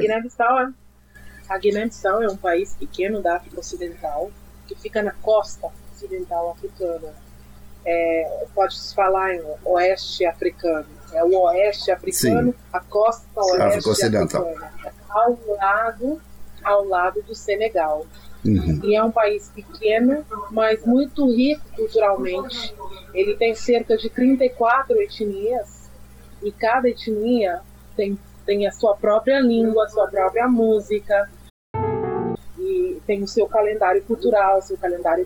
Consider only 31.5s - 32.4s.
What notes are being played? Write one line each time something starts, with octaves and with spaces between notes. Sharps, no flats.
C2 B2 A4
G#4
G4
F#4 G#4
A#2 F3 G4 A4